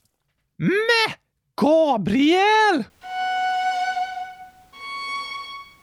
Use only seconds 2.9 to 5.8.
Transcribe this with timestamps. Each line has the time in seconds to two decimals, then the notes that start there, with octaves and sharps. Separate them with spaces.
3.07 F#5
4.79 C#6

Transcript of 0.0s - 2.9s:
Mäh! Gabriel!